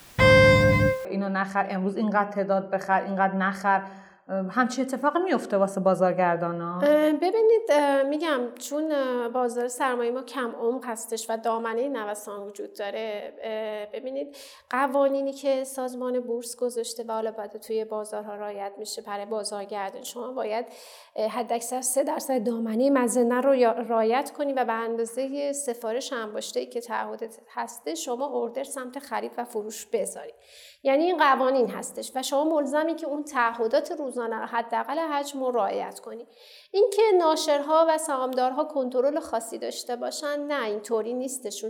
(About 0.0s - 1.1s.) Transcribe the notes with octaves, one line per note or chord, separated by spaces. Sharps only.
A1 D2 G2 C5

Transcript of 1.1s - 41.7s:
اینو نخر امروز اینقدر تعداد بخر اینقدر نخر. همچی اتفاق میفته واسه بازارگردان ها ببینید میگم چون بازار سرمایه ما کم عمق هستش و دامنه نوسان وجود داره ببینید قوانینی که سازمان بورس گذاشته و حالا باید توی بازارها رایت میشه برای بازارگردان شما باید حداکثر سه درصد دامنه مزنه رو رایت کنی و به اندازه سفارش انباشته که تعهدت هسته شما اوردر سمت خرید و فروش بذارید یعنی این قوانین هستش و شما ملزمی که اون تعهدات روزانه رو حداقل حجم رو رعایت کنی. اینکه ناشرها و سهامدارها کنترل خاصی داشته باشن نه اینطوری نیستشون.